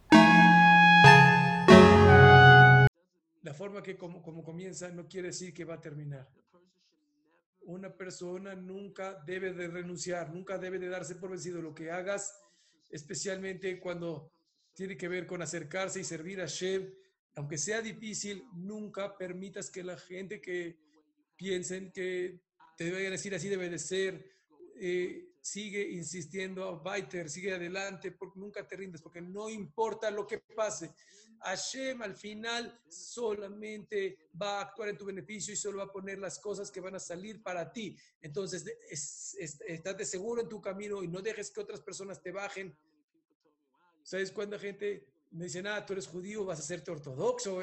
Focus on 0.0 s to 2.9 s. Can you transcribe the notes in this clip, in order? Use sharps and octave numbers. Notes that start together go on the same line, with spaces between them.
F3 A3 D#4 G#5
C#3 A5 A6
C#2 F#2 F#3 A3 F#4 G#4
C3 F#5